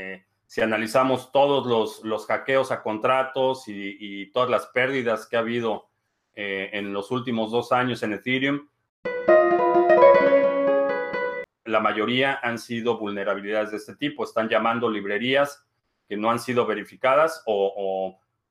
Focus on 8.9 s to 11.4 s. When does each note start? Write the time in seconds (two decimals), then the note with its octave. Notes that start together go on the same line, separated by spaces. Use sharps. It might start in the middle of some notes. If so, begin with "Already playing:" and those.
9.05 B4
9.28 F4 D#5
9.51 F4
9.59 B4
9.74 F4
9.89 D#5
9.97 B4 C#5
10.14 B4
10.20 C#4
10.26 C#5
10.43 C#4
10.67 G#4
10.89 B4
11.13 B4